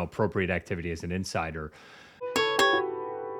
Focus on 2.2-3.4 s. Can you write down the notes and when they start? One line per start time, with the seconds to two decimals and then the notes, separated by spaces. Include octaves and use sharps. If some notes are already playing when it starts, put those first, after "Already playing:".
Already playing: B4
2.36 A4 C#5
2.58 G4 C#5
2.73 F#4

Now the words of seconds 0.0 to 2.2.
appropriate activity as an insider